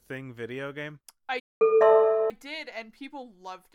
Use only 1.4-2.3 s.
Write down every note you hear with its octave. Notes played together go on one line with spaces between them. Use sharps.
A4
D5 E5 A5 C6 E6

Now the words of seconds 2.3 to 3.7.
did, and people loved